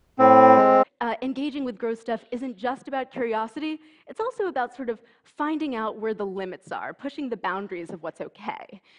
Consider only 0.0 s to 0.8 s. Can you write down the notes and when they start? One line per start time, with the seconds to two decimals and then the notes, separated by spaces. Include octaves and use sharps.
0.19 A2 C4
0.57 G#3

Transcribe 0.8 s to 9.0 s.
uh, engaging with gross stuff isn't just about curiosity, it's also about sort of finding out where the limits are, pushing the boundaries of what's okay.